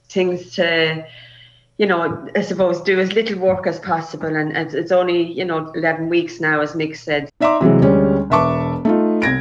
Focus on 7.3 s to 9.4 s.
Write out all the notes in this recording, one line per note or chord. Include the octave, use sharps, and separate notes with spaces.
D#4 D5 E5 A#5 C6 D6
C3 E3 F#3 G#3
D2 G3 G#3 C#4
E1 B4 E5 A5 C#6 D6
A3 D#4 F4
C2 G#6 A#6 D7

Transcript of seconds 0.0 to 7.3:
things to you know, I suppose do as little work as possible. And and, it's only, you know, 11 weeks now, as Mick said.